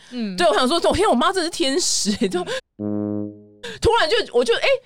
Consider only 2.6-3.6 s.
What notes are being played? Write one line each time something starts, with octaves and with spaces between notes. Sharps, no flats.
G#2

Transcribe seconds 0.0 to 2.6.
嗯，对我想说，昨天我妈真是天使，就